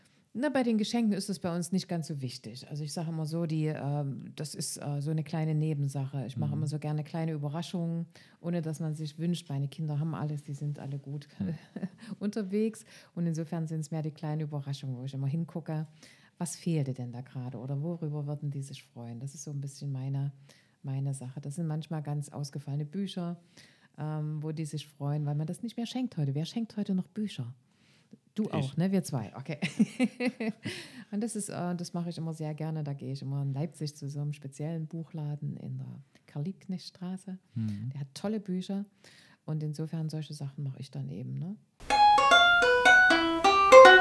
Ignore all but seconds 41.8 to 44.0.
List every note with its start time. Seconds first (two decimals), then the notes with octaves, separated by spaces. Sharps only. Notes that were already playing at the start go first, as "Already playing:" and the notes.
41.90 G#5
42.18 C#5
42.31 F5
42.62 B4
42.85 F#5
43.10 E4
43.44 G4
43.72 C5
43.85 F#4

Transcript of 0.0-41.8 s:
Na, bei den Geschenken ist es bei uns nicht ganz so wichtig. Also ich sage immer so, die, äh, das ist äh, so eine kleine Nebensache. Ich mache mhm. immer so gerne kleine Überraschungen, ohne dass man sich wünscht. Meine Kinder haben alles, die sind alle gut mhm. unterwegs. Und insofern sind es mehr die kleinen Überraschungen, wo ich immer hingucke, was fehlte denn da gerade oder worüber würden die sich freuen. Das ist so ein bisschen meine, meine Sache. Das sind manchmal ganz ausgefallene Bücher, ähm, wo die sich freuen, weil man das nicht mehr schenkt heute. Wer schenkt heute noch Bücher? Du ich. auch, ne? Wir zwei, okay. und das ist, äh, das mache ich immer sehr gerne. Da gehe ich immer in Leipzig zu so einem speziellen Buchladen in der Karl-Liebknecht-Straße. Mhm. Der hat tolle Bücher. Und insofern solche Sachen mache ich dann eben, ne?